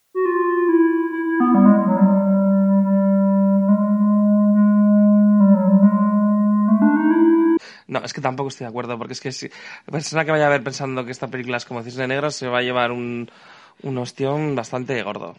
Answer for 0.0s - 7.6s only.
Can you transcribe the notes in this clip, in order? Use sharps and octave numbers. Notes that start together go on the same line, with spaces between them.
F#4
F4
E4
E4
E4
B3
G3
G#3
F#3
G3
G3
G3
G#3
G#3
G3
F#3
G3
G#3
A3
D4
D#4
E4